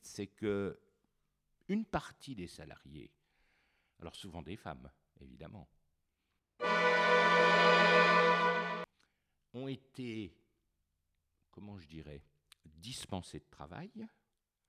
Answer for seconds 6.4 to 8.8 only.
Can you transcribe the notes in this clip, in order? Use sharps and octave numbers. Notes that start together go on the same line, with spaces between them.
F3 G#3 A3 B4 D5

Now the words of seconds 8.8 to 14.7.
ont été, comment je dirais, dispensés de travail